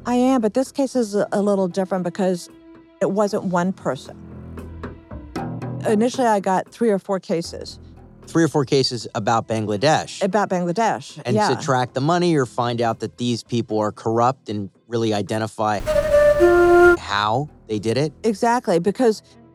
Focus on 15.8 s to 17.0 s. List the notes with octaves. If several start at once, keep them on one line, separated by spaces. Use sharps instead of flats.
D#5
D5
D#5
D5
F4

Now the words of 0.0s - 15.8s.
I am, but this case is a a little different because it wasn't one person. Initially, I got three or four cases Three or four cases about Bangladesh. about Bangladesh. and yeah. to track the money or find out that these people are corrupt and really identify